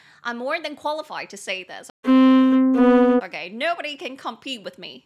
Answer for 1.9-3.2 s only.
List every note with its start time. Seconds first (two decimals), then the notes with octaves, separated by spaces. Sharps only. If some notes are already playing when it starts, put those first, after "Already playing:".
2.05 C4
2.75 B3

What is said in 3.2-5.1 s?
Okay, nobody can compete with me.